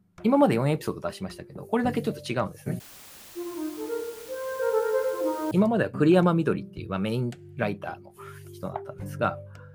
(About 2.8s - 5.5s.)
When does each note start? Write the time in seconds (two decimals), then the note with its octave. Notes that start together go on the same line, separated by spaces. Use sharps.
3.35 F4
3.45 F4
3.56 D#4
3.76 A4
3.87 A#4
4.29 C5
4.60 A#4
4.71 A4
4.81 A#4
4.91 C5
5.12 F4
5.23 D#4